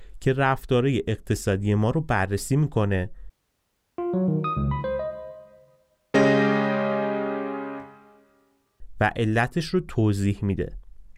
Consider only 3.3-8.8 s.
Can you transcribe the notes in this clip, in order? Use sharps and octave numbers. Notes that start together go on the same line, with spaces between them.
F4
F#3
D#3
D#6
C#2
B5
C5
D#5
C#3 G#3 C#4 G4 D#5 A#6